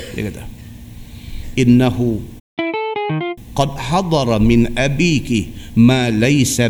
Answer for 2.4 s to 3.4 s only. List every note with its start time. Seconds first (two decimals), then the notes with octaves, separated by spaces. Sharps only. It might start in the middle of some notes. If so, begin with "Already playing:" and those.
2.59 E4
2.74 A4
2.96 G#4
3.09 D#3
3.21 F4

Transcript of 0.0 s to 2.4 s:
dia kata. Innahu